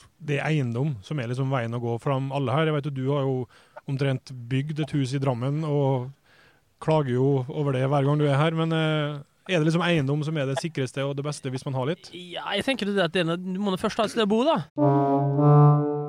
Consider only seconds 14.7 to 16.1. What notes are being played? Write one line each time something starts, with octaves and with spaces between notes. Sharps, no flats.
C#3 D4
C#4
D3 D4